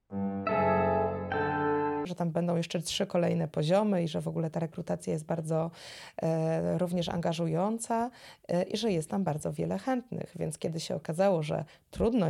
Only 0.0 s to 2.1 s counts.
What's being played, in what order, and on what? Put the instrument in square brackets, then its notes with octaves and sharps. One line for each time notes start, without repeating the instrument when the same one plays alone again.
[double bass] G2
[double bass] F#1 [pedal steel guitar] G#4 A4 E5
[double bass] D3 [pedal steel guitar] A4 G5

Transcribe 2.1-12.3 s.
że tam będą jeszcze trzy kolejne poziomy i że w ogóle ta rekrutacja jest bardzo również angażująca i że jest tam bardzo wiele chętnych. Więc kiedy się okazało, że trudno